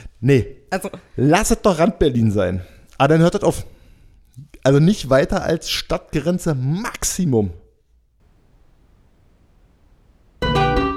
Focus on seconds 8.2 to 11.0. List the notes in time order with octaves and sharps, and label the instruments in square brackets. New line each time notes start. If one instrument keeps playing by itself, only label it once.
[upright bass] A#1 D3 [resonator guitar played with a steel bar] B4
[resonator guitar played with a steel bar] G4 B4 G5
[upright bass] C#4 [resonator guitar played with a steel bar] G4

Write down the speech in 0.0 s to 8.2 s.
Nee, Also, Lass es doch Rand Berlin sein. Aber dann hört das auf. Also nicht weiter als Stadtgrenze Maximum